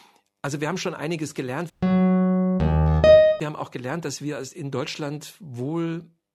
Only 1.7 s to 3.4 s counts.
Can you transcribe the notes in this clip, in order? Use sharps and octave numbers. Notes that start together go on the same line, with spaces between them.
F#3
D#2
D#5